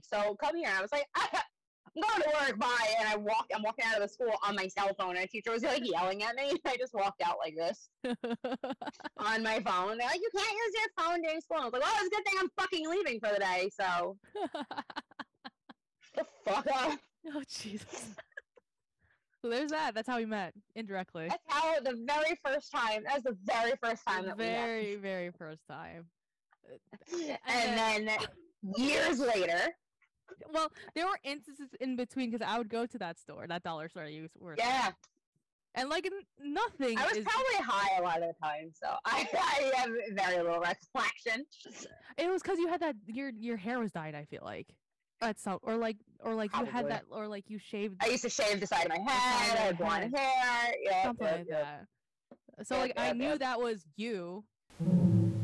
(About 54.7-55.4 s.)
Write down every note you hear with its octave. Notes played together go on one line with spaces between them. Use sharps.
E3
F#3
C#3
F3
A2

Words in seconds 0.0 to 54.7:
So come here. I was like, ah, I'm going to work. Bye. And I walked, I'm walking out of the school on my cell phone. And a teacher was like yelling at me. I just walked out like this on my phone. They're like, you can't use your phone during school. I was like, well, it's a good thing I'm fucking leaving for the day. So the fuck up. oh Jesus. So there's that. That's how we met indirectly. That's how the very first time, that was the very first time The that we met. very, very first time. And then years later, Well, there were instances in between because I would go to that store, that dollar store you were. yeah, And like nothing I was is. probably high a lot of the time, so I, I have very little recollection. It was because you had that your your hair was dyed. I feel like. At some or like or like you had that or like you shaved I used to shave the side of my head. I had blonde hair. Yeah, something yeah, like yeah. that. So Yep, like I knew that was you,